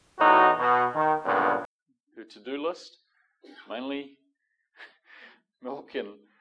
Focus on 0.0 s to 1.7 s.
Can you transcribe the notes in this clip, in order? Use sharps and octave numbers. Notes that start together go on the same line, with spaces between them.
E2 A2 D#4 F#4
B2
D#3
C#2 G2 A#2 D3 D#3 B3